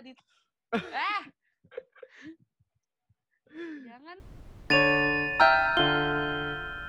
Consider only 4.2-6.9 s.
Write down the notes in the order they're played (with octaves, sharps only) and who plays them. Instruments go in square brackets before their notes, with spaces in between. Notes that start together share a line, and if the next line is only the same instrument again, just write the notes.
[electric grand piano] D3 C#5 [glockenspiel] A6 D#7 F7
[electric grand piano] E5 G5 A#5 [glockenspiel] E6 F6 G6
[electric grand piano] D3 F4 [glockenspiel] G7